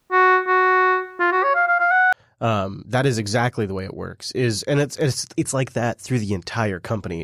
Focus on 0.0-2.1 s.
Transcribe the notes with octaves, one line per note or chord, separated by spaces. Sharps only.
F#4
F#4
F4
F#4
C#5
F5
F5
F5
F#5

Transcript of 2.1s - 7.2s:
Um, that is exactly the way it works. Is and it's it's it's like that through the entire company.